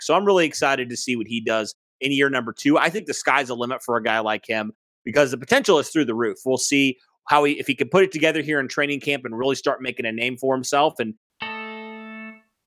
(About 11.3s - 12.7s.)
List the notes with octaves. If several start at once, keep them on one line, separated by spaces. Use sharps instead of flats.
A3 A4 D#5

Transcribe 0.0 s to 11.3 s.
So I'm really excited to see what he does in year number two. I think the sky's the limit for a guy like him because the potential is through the roof. We'll see how he if he can put it together here in training camp and really start making a name for himself and